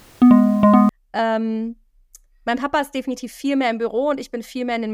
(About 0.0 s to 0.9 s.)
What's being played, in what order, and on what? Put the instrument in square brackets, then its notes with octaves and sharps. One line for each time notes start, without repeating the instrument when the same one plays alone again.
[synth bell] B3
G#3
G#3
B3